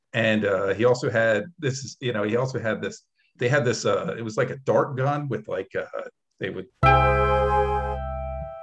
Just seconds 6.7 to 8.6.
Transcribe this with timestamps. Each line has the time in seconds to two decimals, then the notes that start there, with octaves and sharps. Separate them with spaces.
6.83 C2 G#4 C5 E5 G5 G#5 E6